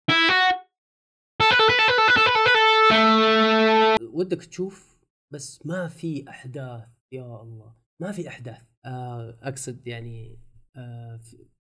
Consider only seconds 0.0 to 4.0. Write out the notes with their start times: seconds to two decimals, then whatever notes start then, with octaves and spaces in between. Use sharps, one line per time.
0.09 E4
0.29 F#4
1.40 A4
1.51 B4
1.59 A4
1.69 B4
1.79 A4
1.88 B4
1.98 A4
2.08 B4
2.17 A4
2.26 B4
2.35 A4
2.46 B4
2.54 A4
2.91 A3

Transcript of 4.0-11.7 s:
ودك تشوف بس ما في أحداث يا الله. ما في أحداث. آه، أقصد يعني آه،